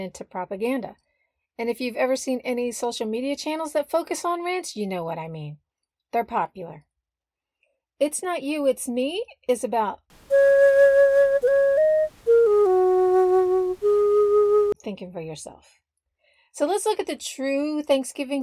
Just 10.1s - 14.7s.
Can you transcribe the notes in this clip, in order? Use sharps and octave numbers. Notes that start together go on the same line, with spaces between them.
C#5
B4
C#5
D#5
A#4
G#4
F#4
G#4